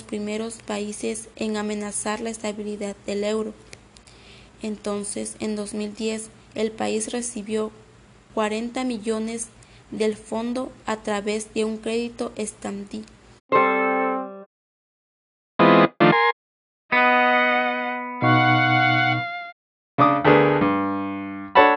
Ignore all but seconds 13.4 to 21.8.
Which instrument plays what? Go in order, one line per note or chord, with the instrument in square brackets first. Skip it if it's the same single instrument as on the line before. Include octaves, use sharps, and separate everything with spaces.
[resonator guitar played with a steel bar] G3 C5 [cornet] C4 [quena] A4
[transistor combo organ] E3 G#3 B3 C4 F4 D#5
D#3 F3 A3 D4 F4
A#4 G#5 C6
[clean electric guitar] B3 [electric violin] D#5 F#5
[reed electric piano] B2 D#4 C#6 [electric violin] F5 [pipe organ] F#5
[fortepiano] C#3 D4 D6 D#6
D2 A3 B3 D4 G#4 A#4
G2
D4 A4 C#5 F#5 A5 B5